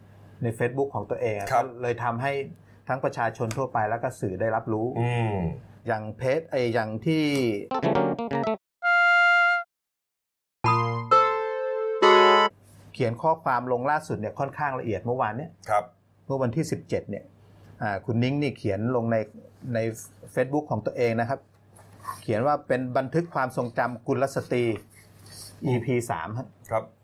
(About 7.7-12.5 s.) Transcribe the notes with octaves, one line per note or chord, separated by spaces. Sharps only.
C4 A4
C#3 E3 F3 G3 A3
D3 F#3 A#3 C#4 G4 A#4
A#3
C#3 A#3 A#5
A3 E5
F5
A#2 A5 B5 C6 D#6
A4 C5 E6
G#3 F#4 G#4 A4 C#5 B5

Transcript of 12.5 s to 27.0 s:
เขียนข้อความลงล่าสุดเนี่ยค่อนข้างละเอียดเมื่อวานเนี่ยครับ เมื่อวันที่ 17เนี่ย อ่าคุณนิ้งนี่เขียนลงในใน Facebook ของตัวเองนะครับ เขียนว่าเป็นบันทึกความทรงจำกุลสตรี EP 3ฮะครับ